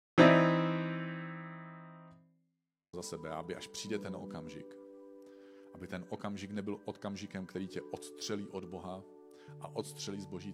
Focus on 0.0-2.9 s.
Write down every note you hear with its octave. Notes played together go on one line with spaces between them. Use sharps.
E3 C4 D#4 D5 E5